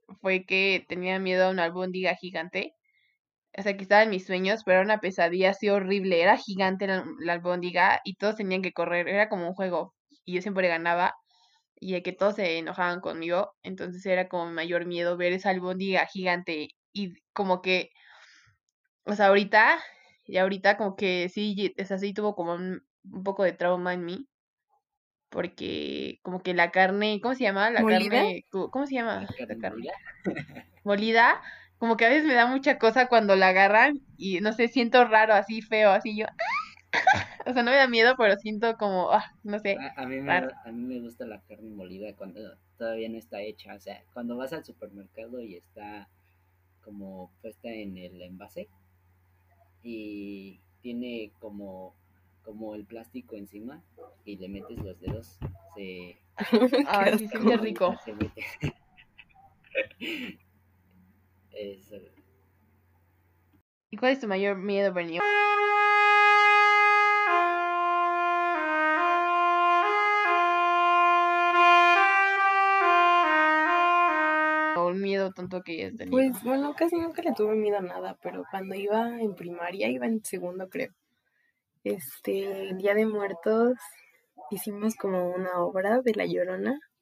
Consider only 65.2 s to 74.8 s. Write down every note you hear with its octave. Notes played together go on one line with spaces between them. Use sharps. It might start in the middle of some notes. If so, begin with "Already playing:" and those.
Already playing: G#4
G#4
F4
D#4
F4
G#4
F4
F4
G4
G4
F4
D#4
F4
D#4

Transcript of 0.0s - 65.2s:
fue que tenía miedo a una albóndiga gigante o sea, que estaba en mis sueños, pero era una pesadilla así horrible. Era gigante la, albóndiga y todos tenían que correr. Era como un juego y yo siempre ganaba y de que todos se enojaban conmigo. Entonces era como mi mayor miedo ver esa albóndiga gigante y como que, o sea, ahorita, y ahorita como que sí, es así, tuvo como un, poco de trauma en mí. Porque como que la carne, ¿cómo se llama? La carne, ¿cómo se llama? La carne. Molida como que a veces me da mucha cosa cuando la agarran y no sé, siento raro, así feo, así yo. o sea, no me da miedo, pero siento como, ah, no sé. A, mí me, a mí me gusta la carne molida cuando todavía no está hecha. O sea, cuando vas al supermercado y está como puesta en el envase y tiene como como el plástico encima y le metes los dedos, se... Ay, sí, siente rico. Se mete. ¿Y cuál es tu mayor miedo, Bernie?